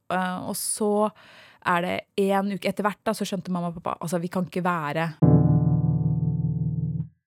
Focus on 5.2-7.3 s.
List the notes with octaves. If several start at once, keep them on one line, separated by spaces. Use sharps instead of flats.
F2 B2 D3 E3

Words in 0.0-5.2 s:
eh, og så er det en uke etter hvert, da, så skjønte mamma og pappa altså vi kan ikke være